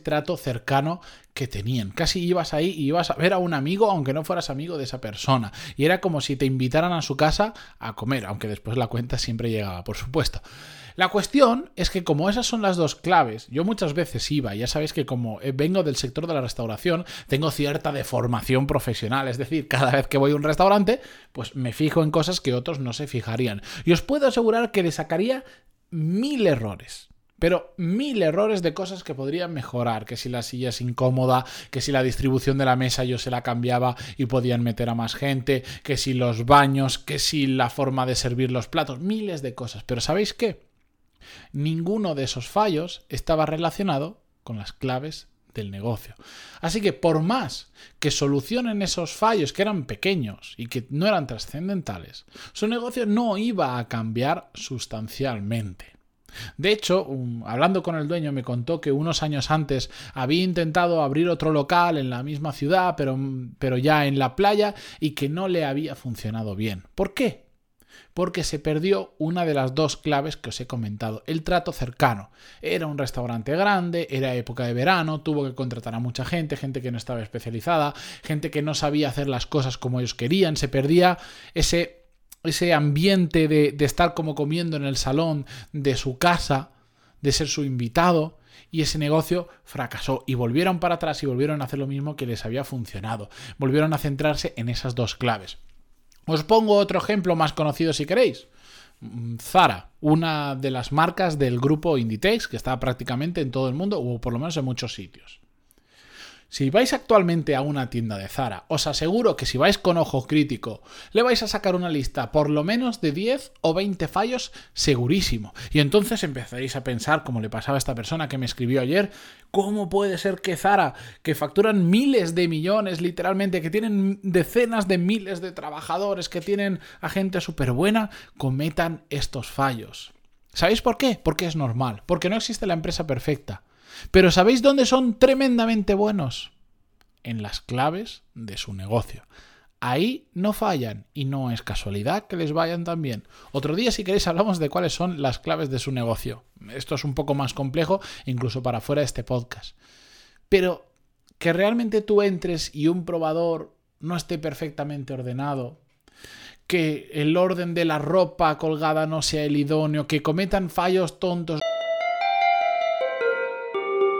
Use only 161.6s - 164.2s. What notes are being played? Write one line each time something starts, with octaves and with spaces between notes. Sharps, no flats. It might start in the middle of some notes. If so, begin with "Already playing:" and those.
E5
E5
F5
G5
F5
E5
E5
C5
A#4
G4
G4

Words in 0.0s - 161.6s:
trato cercano que tenían. Casi ibas ahí y ibas a ver a un amigo, aunque no fueras amigo de esa persona. Y era como si te invitaran a su casa a comer, aunque después la cuenta siempre llegaba, por supuesto. La cuestión es que como esas son las dos claves, yo muchas veces iba, ya sabéis que como eh, vengo del sector de la restauración, tengo cierta deformación profesional, es decir, cada vez que voy a un restaurante, pues me fijo en cosas que otros no se fijarían. Y os puedo asegurar que le sacaría mil errores. Pero mil errores de cosas que podrían mejorar, que si la silla es incómoda, que si la distribución de la mesa yo se la cambiaba y podían meter a más gente, que si los baños, que si la forma de servir los platos, miles de cosas. Pero ¿sabéis qué? Ninguno de esos fallos estaba relacionado con las claves del negocio. Así que por más que solucionen esos fallos que eran pequeños y que no eran trascendentales, su negocio no iba a cambiar sustancialmente. De hecho, hablando con el dueño, me contó que unos años antes había intentado abrir otro local en la misma ciudad, pero, pero ya en la playa, y que no le había funcionado bien. ¿Por qué? Porque se perdió una de las dos claves que os he comentado, el trato cercano. Era un restaurante grande, era época de verano, tuvo que contratar a mucha gente, gente que no estaba especializada, gente que no sabía hacer las cosas como ellos querían, se perdía ese, ese ambiente de, de estar como comiendo en el salón de su casa, de ser su invitado. y ese negocio fracasó y volvieron para atrás y volvieron a hacer lo mismo que les había funcionado. Volvieron a centrarse en esas dos claves. Os pongo otro ejemplo más conocido si queréis. Mm, Zara, una de las marcas del grupo Inditex que está prácticamente en todo el mundo o por lo menos en muchos sitios. Si vais actualmente a una tienda de Zara, os aseguro que si vais con ojo crítico, le vais a sacar una lista por lo menos de 10 o 20 fallos segurísimo. Y entonces empezaréis a pensar, como le pasaba a esta persona que me escribió ayer, ¿cómo puede ser que Zara, que facturan miles de millones literalmente, que tienen decenas de miles de trabajadores, que tienen a gente súper buena, cometan estos fallos? ¿Sabéis por qué? Porque es normal, porque no existe la empresa perfecta. Pero ¿sabéis dónde son tremendamente buenos? En las claves de su negocio. Ahí no fallan y no es casualidad que les vayan tan bien. Otro día, si queréis, hablamos de cuáles son las claves de su negocio. Esto es un poco más complejo, incluso para fuera de este podcast. Pero que realmente tú entres y un probador no esté perfectamente ordenado, que el orden de la ropa colgada no sea el idóneo, que cometan fallos tontos